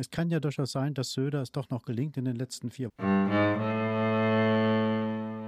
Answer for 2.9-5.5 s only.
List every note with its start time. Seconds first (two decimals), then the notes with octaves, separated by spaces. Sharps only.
2.99 G2
3.29 G#2
3.59 A2